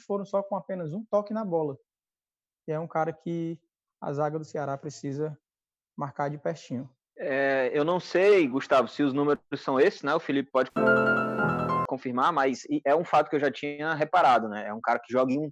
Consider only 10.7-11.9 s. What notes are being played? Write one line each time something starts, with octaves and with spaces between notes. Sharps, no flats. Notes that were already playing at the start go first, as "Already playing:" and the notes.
C3 F3 A3 E6
F6
E6
F6
E6
E2 B2 G#3 F6
E6
E6
C6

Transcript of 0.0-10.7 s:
foram só com apenas um toque na bola. E é um cara que a zaga do Ceará precisa marcar de pertinho. É, eu não sei, Gustavo, se os números são esses, né? O Felipe pode